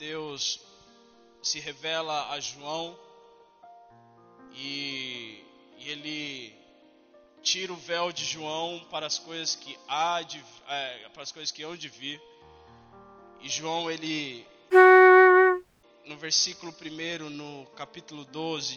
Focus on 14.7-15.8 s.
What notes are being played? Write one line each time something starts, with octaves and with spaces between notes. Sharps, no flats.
F#4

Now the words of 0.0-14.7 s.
Deus se revela a João e, e ele tira o véu de João para as coisas que há de, é, para as coisas que hão de vir. E João ele